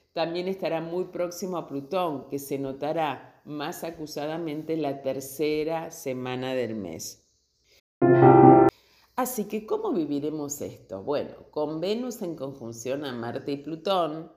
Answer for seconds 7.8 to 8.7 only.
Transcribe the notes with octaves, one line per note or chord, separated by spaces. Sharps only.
C3 F4
C2 G4
C3 G4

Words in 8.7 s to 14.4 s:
Así que, ¿cómo viviremos esto? Bueno, con Venus en conjunción a Marte y Plutón,